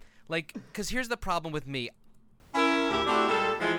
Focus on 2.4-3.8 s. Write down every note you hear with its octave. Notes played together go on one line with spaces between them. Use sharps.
C#4 E4 A#4
D2 A2 C#3 E4 G4
A3 C4 D4 E4 F#4 G4
A#2 G3 G#3 A4
E3 F3 G#3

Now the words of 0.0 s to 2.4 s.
like, because here's the problem with me